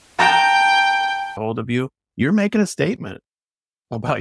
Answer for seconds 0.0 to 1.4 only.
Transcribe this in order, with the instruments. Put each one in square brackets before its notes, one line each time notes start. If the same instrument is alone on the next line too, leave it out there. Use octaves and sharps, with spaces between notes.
[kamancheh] G5 [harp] A5 A#5 G6